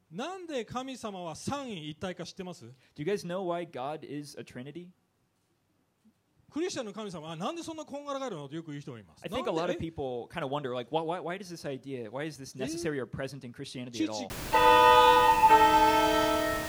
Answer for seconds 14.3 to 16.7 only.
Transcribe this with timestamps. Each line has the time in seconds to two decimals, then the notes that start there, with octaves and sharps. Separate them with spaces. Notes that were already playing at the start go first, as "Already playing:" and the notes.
14.52 D#4 B4 D#5 A5
15.50 D#4 A4 E5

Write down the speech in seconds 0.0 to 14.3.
なんで神様は三位一体か知ってます Do you guys know why God is a Trinity? クリスチャンの神様はなんでそんなこんがらがるのとよく言う人がいます I think a なん lot で of people kind of wonder, like, why, why, why does this idea, why is this necessary or present in Christianity at 父 all?